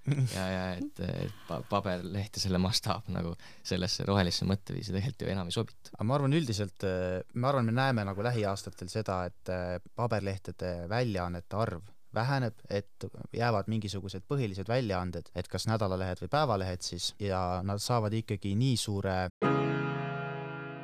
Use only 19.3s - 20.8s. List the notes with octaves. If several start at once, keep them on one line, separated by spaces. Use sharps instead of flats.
E2 C#3 E3 G#3 D#6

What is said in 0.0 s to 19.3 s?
ja, ja et, et paberleht ja selle mastaap nagu sellesse rohelisse mõtteviisi tegelikult ju enam ei sobitu. aga ma arvan üldiselt, ma arvan, me näeme nagu lähiaastatel seda, et äh, paberlehtede väljaannete arv väheneb, et jäävad mingisugused põhilised väljaanded, et kas nädalalehed või päevalehed siis, ja nad saavad ikkagi nii suure